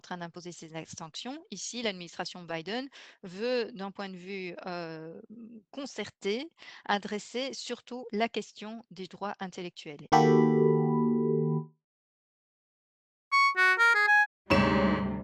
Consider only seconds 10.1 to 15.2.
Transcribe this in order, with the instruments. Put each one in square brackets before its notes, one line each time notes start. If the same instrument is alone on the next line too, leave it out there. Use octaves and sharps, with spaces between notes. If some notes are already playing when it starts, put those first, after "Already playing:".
[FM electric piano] D#3 A#3 F#4 G4 A4 B5
[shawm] C#6
F#4
A#4
G#4
G#5
[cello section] D2 C3 G3 [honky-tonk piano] G#2 C#5 E7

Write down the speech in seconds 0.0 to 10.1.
train d'imposer ses sanctions, ici, l'administration Biden veut, d'un point de vue euh, concerté, adresser surtout la question des droits intellectuels.